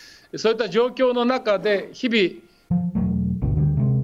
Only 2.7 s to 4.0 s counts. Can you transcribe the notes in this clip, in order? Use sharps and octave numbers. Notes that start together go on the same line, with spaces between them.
F3
E1 D#2 F#3 A3
G#1 D2 B2 D3
D2 D3 F#3 G3
C3 G#3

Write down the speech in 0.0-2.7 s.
うん、そういった状況の中で、日々、